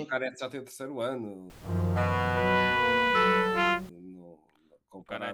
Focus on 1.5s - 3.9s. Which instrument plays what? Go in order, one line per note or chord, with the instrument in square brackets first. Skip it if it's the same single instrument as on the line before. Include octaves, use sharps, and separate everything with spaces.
[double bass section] F#2 D#3 F3
[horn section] B2
[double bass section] F#3 [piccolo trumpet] B4
[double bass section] A#3
[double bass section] F#3 G3 [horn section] A4
[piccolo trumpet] F4